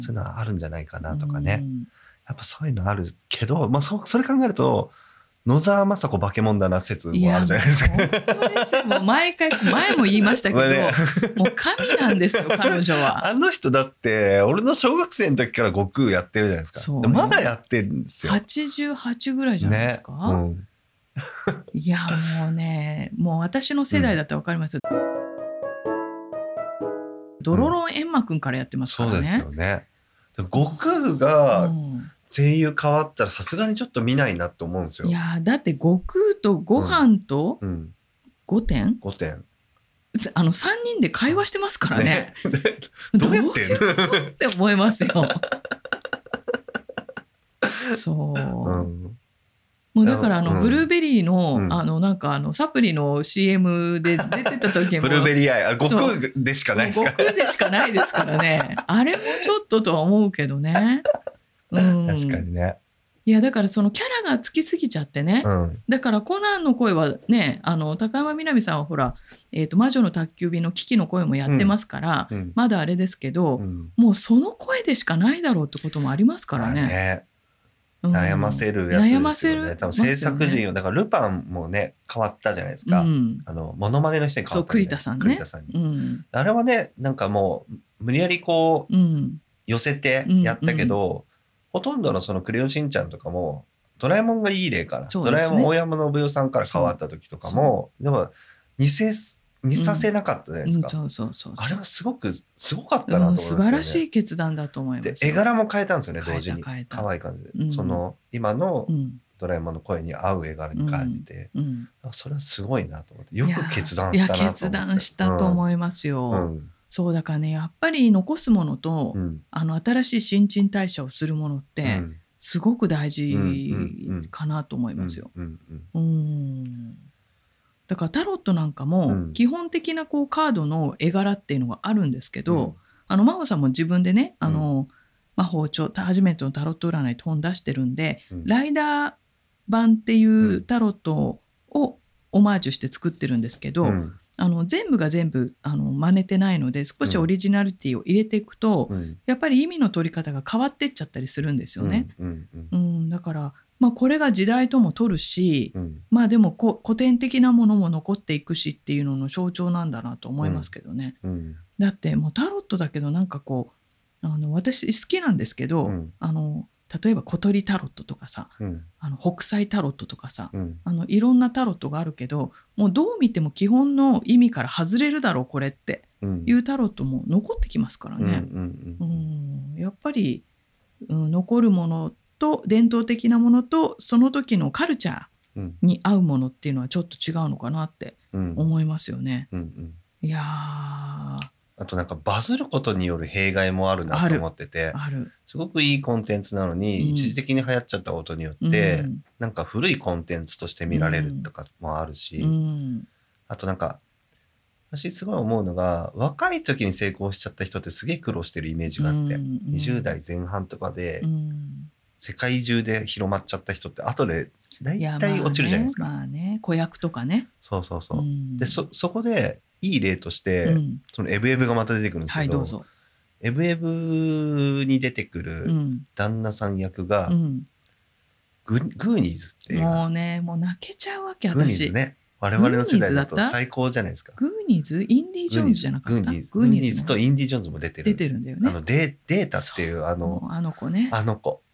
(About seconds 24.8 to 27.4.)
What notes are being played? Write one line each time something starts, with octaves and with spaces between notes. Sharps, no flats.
E5
C#4 E4 B4 D#5
C#5
D#5
C#5
E4 A4 C#5
D#5
E5
D#4 G#4 B4